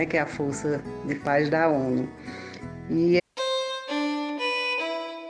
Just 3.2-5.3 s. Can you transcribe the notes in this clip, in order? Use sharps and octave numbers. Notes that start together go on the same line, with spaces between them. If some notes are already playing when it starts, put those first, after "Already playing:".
C5
D4
B4
E4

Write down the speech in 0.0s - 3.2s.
que é a Força de Paz da ONU. E